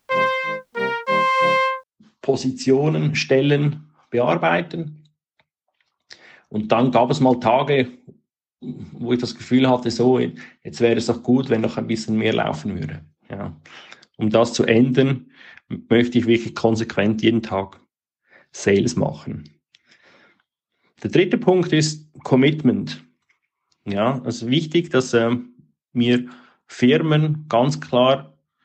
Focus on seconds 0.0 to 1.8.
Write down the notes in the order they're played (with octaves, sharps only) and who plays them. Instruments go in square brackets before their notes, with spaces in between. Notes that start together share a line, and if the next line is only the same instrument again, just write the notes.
[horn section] C3 F3 G#3 C5
D#3 G#3
C3 G3 A#3 A#4
D#3 G3 A#3 C5
C#3 F3 G#3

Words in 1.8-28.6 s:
Positionen, Stellen bearbeiten und dann gab es mal Tage, wo ich das Gefühl hatte, so, jetzt wäre es doch gut, wenn noch ein bisschen mehr laufen würde. Ja. um das zu ändern, möchte ich wirklich konsequent jeden Tag Sales machen. Der dritte Punkt ist Commitment. Ja, also wichtig, dass äh, mir Firmen ganz klar